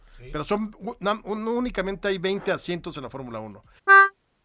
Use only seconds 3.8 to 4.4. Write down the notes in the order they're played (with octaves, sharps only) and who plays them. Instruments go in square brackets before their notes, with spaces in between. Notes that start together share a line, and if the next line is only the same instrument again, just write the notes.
[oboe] G4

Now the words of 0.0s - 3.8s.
pero son un- únicamente hay 20 asientos en la Fórmula 1.